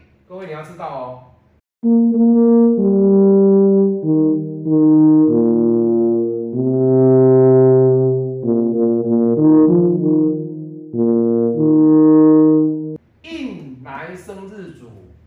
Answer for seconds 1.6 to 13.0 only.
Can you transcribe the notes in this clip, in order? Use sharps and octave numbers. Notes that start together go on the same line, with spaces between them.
A#3
A#3
G3
D#3
D#3
A#2
C3
A#2
A#2
A#2
D#3
F3
D#3
A#2
D#3